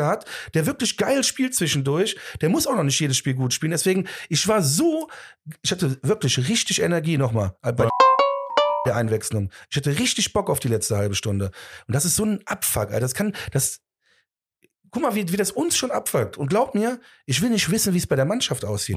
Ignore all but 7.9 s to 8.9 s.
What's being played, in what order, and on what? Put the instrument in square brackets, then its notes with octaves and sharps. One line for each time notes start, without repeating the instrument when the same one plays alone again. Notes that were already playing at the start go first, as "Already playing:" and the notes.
Already playing: [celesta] F#5 G5 B5 C6
[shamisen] C5
C#5
[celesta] A#5
[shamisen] D5 [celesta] A5
[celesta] B5
A#5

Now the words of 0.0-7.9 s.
hat, der wirklich geil spielt zwischendurch. Der muss auch noch nicht jedes Spiel gut spielen. Deswegen, ich war so, ich hatte wirklich richtig Energie nochmal bei Ja.